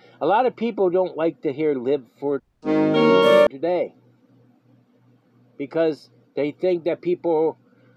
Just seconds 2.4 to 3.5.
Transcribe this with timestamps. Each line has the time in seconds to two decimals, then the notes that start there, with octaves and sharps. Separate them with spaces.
2.64 G#1 D#3
2.95 D#2 E3 A#4 C#5
3.09 F#2
3.23 G1 D5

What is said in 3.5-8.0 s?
today because they think that people